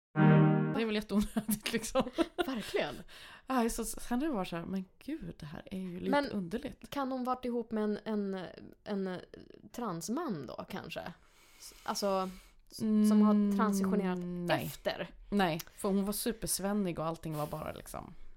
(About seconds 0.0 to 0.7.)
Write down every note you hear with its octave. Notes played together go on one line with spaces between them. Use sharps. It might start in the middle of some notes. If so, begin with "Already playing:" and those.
D#3 G3 A#3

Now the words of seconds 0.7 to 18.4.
Det är väl jätteonödigt liksom. verkligen. Aj, så sen det var så här, men gud det här är ju lite Men- underligt. Kan hon varit ihop med en, en, en transman då kanske? Alltså, som har transitionerat Mm, nej. efter. Nej, för hon var supersvennig och allting var bara liksom